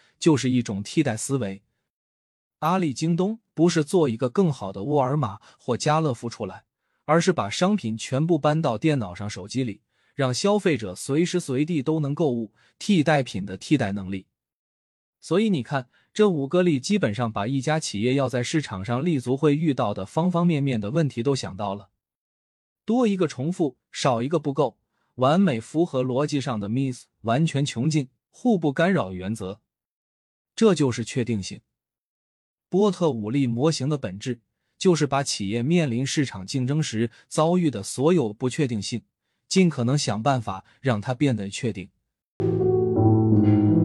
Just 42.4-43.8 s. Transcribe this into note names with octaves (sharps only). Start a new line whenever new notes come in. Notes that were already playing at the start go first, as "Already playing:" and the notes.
Already playing: A2 E3 F#4 G4
G4
A3 F#4
A2
G#2
E3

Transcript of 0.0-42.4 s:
就是一种替代思维。阿里、京东不是做一个更好的沃尔玛或家乐福出来，而是把商品全部搬到电脑上、手机里，让消费者随时随地都能购物。替代品的替代能力。所以你看，这五个例基本上把一家企业要在市场上立足会遇到的方方面面的问题都想到了。多一个重复，少一个不够，完美符合逻辑上的 miss，完全穷尽，互不干扰原则。这就是确定性。波特五力模型的本质就是把企业面临市场竞争时遭遇的所有不确定性，尽可能想办法让它变得确定。